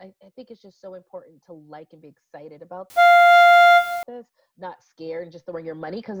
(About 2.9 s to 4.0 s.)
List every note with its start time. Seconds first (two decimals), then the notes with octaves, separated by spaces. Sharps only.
2.97 F5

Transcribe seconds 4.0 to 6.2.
this, not scared and just throwing your money. Because